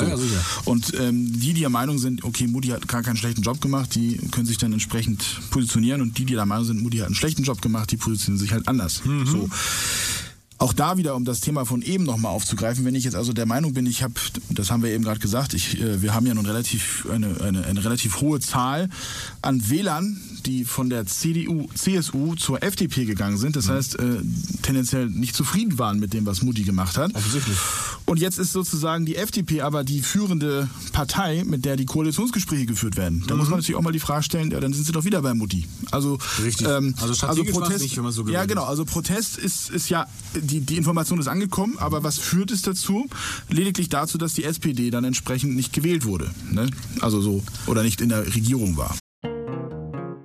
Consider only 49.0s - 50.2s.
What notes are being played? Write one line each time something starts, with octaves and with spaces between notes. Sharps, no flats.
D2 A#3
C3 E3
D#2
C#3 F3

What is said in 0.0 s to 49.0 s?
ja, sicher. Und ähm, die, die der Meinung sind, okay, Mutti hat gar keinen schlechten Job gemacht, die können sich dann entsprechend positionieren und die, die der Meinung sind, Mutti hat einen schlechten Job gemacht, die positionieren sich halt anders. Mhm. So. Auch da wieder, um das Thema von eben nochmal aufzugreifen, wenn ich jetzt also der Meinung bin, ich habe, das haben wir eben gerade gesagt, ich, äh, wir haben ja nun relativ eine, eine, eine relativ hohe Zahl an Wählern, die von der CDU, CSU zur FDP gegangen sind. Das heißt, äh, tendenziell nicht zufrieden waren mit dem, was Mutti gemacht hat. Offensichtlich. Und jetzt ist sozusagen die FDP aber die führende Partei, mit der die Koalitionsgespräche geführt werden. Da muss man natürlich auch mal die Frage stellen, ja, dann sind sie doch wieder bei Mutti. Also, Richtig. Also strategisch war's nicht, wenn man so Ja, gewählt genau. Also Protest ist, ist ja, die, die Information ist angekommen, aber was führt es dazu? Lediglich dazu, dass die SPD dann entsprechend nicht gewählt wurde. Ne? Also so, oder nicht in der Regierung war.